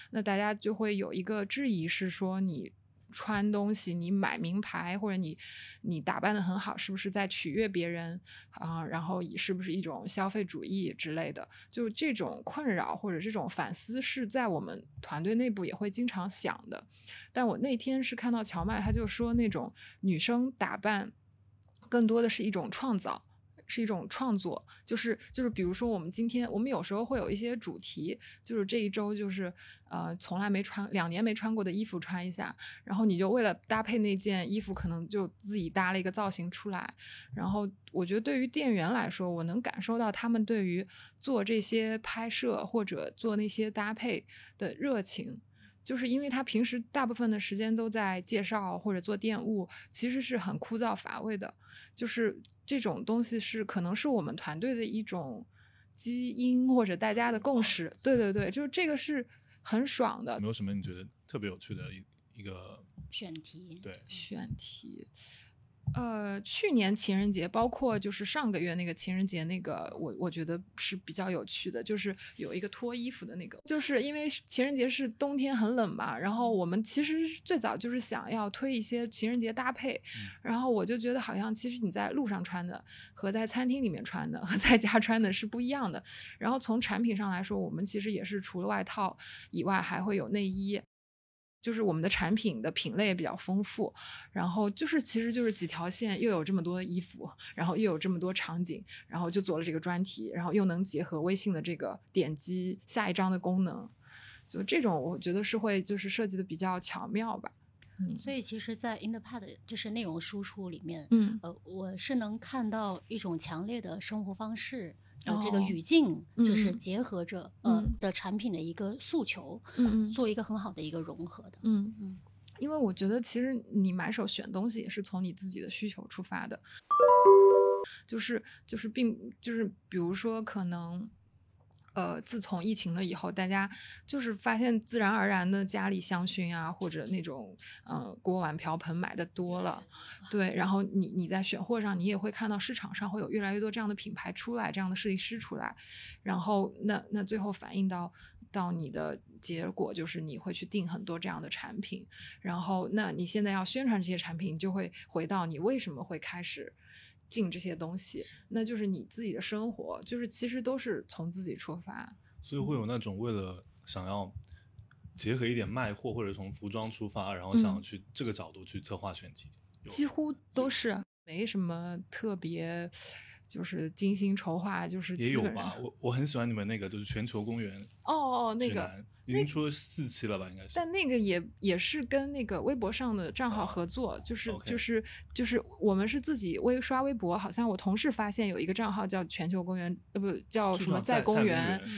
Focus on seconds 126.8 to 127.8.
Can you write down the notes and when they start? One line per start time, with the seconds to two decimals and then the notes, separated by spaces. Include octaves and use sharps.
126.91 D6
127.00 B4 D5
127.08 B5
127.25 G4
127.50 B4 D5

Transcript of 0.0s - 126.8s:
那大家就会有一个质疑是说你。穿东西，你买名牌或者你你打扮的很好，是不是在取悦别人啊、然后是不是一种消费主义之类的？就这种困扰或者这种反思是在我们团队内部也会经常想的。但我那天是看到乔麦，他就说那种女生打扮更多的是一种创造。是一种创作，就是就是，比如说我们今天，我们有时候会有一些主题，就是这一周就是呃从来没穿两年没穿过的衣服穿一下，然后你就为了搭配那件衣服，可能就自己搭了一个造型出来。然后我觉得对于店员来说，我能感受到他们对于做这些拍摄或者做那些搭配的热情。就是因为他平时大部分的时间都在介绍或者做电务，其实是很枯燥乏味的。就是这种东西是可能是我们团队的一种基因或者大家的共识。对对对，就是这个是很爽的有没有什么你觉得特别有趣的一一个选题，对？选题。呃，去年情人节，包括就是上个月那个情人节，那个我我觉得是比较有趣的，就是有一个脱衣服的那个，就是因为情人节是冬天很冷嘛，然后我们其实最早就是想要推一些情人节搭配，然后我就觉得好像其实你在路上穿的和在餐厅里面穿的和在家穿的是不一样的，然后从产品上来说，我们其实也是除了外套以外还会有内衣。就是我们的产品的品类也比较丰富，然后就是其实就是几条线，又有这么多衣服，然后又有这么多场景，然后就做了这个专题，然后又能结合微信的这个点击下一张的功能，所以这种我觉得是会就是设计的比较巧妙吧。嗯。所以其实，在 InThePad 就是内容输出里面，嗯。呃，我是能看到一种强烈的生活方式的这个哦语境，嗯就是嗯结合着呃嗯的产品的一个诉求，嗯嗯做一个很好的一个融合的。嗯嗯，因为我觉得其实你买手选东西也是从你自己的需求出发的，